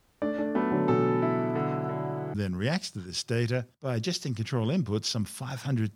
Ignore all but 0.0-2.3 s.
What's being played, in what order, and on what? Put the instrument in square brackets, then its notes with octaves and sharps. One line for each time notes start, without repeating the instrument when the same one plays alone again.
[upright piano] A3 D4 [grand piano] D5
[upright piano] A3 D4
[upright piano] F#3 B3 [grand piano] A3
[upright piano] D3 F#3
[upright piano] B2 E3 [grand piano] A4
[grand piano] E4
D3
D3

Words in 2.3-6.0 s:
then reacts to this data by adjusting control inputs some 500